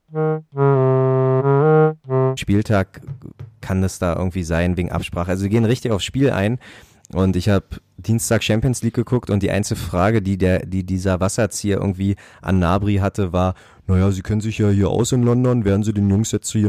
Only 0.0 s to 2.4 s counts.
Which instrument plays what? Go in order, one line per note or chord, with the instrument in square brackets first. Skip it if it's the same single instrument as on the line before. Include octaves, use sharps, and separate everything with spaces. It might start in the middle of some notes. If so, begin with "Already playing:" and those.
[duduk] D#3
C#3
C3
C#3
D#3
C3